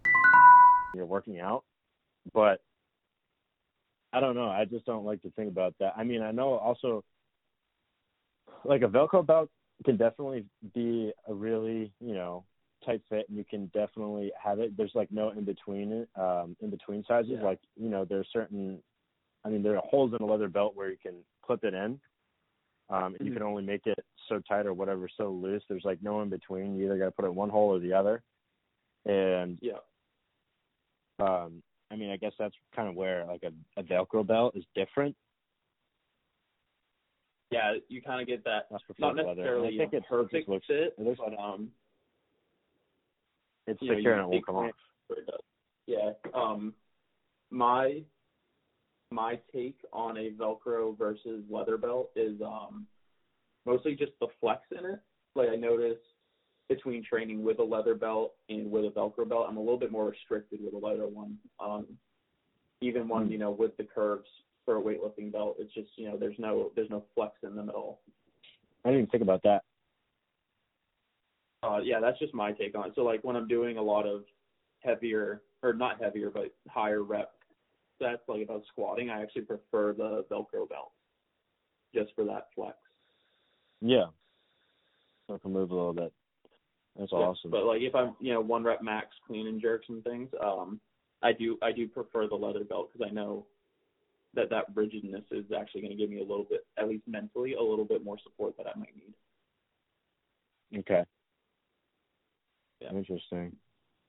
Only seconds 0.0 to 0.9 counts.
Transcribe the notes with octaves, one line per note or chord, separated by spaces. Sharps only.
B6
C6
F#6
B5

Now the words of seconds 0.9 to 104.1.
you're working out, but I don't know. I just don't like to think about that. I mean I know also like a Velcro belt can definitely be a really you know tight fit and you can definitely have it there's like no in between it um in between sizes Yeah. like you know there's certain I mean, there are holes in a leather belt where you can clip it in. Um, and you Mhm. can only make it so tight or whatever, so loose. There's like no in between. You either got to put it one hole or the other. And yeah. um, I mean, I guess that's kind of where like a, a Velcro belt is different. yeah, you kind of get that That's not necessarily And I think it perfect looks fit, it looks but um, it's you know, secure and it won't come off. it does. Yeah. Um, my my take on a Velcro versus leather belt is um mostly just the flex in it. Like I noticed between training with a leather belt and with a Velcro belt, I'm a little bit more restricted with a leather one. Um, even one, you know, with the curves for a weightlifting belt, it's just you know there's no there's no flex in them at all. I didn't even think about that. Uh, yeah, that's just my take on it. So like when I'm doing a lot of heavier or not heavier but higher rep sets, like if I was squatting, I actually prefer the Velcro belt just for that flex. Yeah. So it can move a little bit. That's Yeah, awesome. But like if I'm you know one rep max clean and jerks and things, um, I do I do prefer the leather belt because I know that that rigidness is actually going to give me a little bit, at least mentally, a little bit more support that I might need. Okay. Yeah. Interesting.